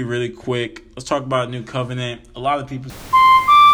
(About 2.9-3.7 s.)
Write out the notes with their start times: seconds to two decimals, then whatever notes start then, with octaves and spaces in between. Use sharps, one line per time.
3.13 C6
3.48 D6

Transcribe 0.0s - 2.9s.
really quick. Let's talk about new covenant. A lot of people